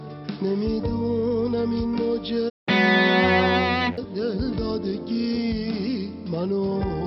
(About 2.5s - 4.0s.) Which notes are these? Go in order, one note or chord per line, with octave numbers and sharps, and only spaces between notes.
F#3 G#3 B3
F2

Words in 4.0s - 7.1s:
دل دادگی منو